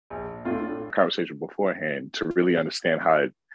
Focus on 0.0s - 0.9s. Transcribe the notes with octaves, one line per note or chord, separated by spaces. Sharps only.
A#1
A2 A3 D4 F4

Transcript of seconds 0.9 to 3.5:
conversation beforehand, to really understand how it